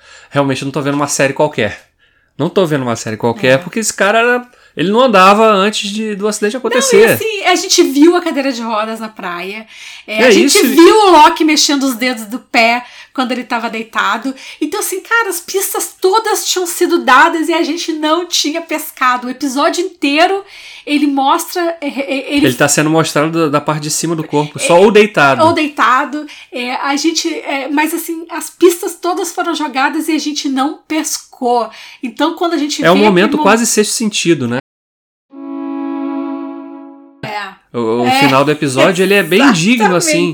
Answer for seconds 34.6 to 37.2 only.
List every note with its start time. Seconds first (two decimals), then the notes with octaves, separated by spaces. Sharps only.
35.36 C#4 E4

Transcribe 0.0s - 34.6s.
realmente eu não tô vendo uma série qualquer. Não tô vendo uma série qualquer, porque esse cara era. Ele não andava antes de, do acidente Não, acontecer. e assim, a gente viu a cadeira de rodas na praia. É, É a gente isso. viu o Loki mexendo os dedos do pé quando ele tava deitado. Então, assim, cara, as pistas todas tinham sido dadas e a gente não tinha pescado. O episódio inteiro ele mostra. é, é, Ele, Ele tá sendo mostrado da, parte de cima do corpo, só o deitado. ou deitado. é, a gente. é, mas assim, as pistas todas foram jogadas e a gente não pescou. Então, quando a gente É um momento quase sexto sentido, né?